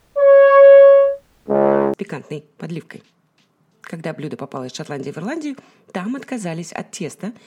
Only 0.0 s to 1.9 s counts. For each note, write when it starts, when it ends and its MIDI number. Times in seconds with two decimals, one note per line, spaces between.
0.19 1.10 73
1.49 1.90 37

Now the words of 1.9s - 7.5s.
пикантной подливкой– Когда блюдо попало из Шотландии в Ирландию, там отказались от теста